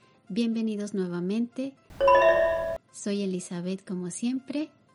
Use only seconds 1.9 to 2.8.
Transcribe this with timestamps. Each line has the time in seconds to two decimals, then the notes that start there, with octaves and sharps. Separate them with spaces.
2.01 C#5
2.08 B5
2.15 D#5
2.22 E5
2.29 D5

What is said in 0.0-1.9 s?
Bienvenidos nuevamente.